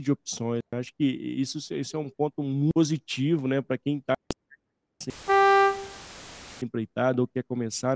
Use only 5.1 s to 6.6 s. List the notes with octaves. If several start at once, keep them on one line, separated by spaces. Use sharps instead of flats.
G4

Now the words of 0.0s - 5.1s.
de opções. Acho que isso, isso é um ponto positivo, né, para quem está nessa